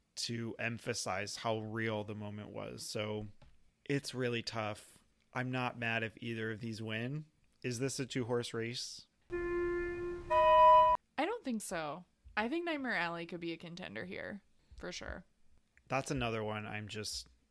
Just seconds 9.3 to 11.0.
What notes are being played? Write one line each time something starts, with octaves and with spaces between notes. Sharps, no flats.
F4
D#5 B5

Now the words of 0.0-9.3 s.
to emphasize how real the moment was. So it's really tough. I'm not mad if either of these win. Is this a two horse race?